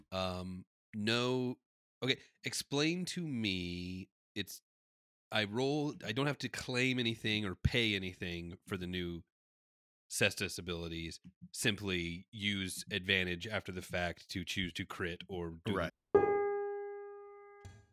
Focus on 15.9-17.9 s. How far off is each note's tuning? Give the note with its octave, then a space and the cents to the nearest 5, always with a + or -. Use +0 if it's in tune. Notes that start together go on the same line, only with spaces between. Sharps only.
G#4 -40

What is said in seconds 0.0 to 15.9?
Um, no. Okay, explain to me. It's I roll. I don't have to claim anything or pay anything for the new Cestus abilities. Simply use advantage after the fact to choose to crit or do Right.